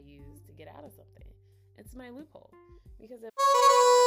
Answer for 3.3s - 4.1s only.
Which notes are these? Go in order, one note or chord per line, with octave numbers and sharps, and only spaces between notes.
C#5
B4
C#5
B4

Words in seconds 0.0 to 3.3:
use to get out of something. It's my loophole because